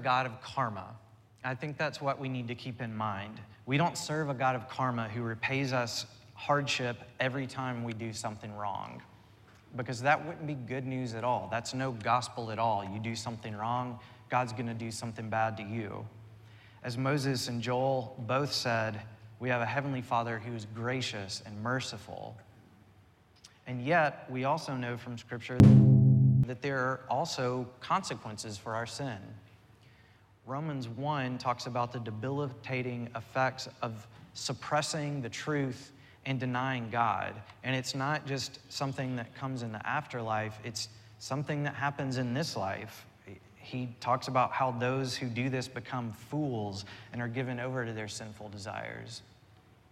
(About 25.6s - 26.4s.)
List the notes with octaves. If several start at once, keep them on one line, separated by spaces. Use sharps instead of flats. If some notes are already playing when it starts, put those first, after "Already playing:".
Already playing: G#2 C3